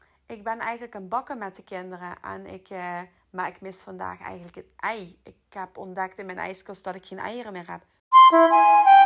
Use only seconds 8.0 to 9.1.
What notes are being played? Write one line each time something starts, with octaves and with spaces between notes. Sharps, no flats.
C6
E4
G#5
G5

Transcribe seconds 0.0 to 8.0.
ik ben eigenlijk een bakken met de kinderen. En ik, uh, maar ik mis vandaag eigenlijk het ei. Ik heb ontdekt in mijn ijskast dat ik geen eieren meer heb.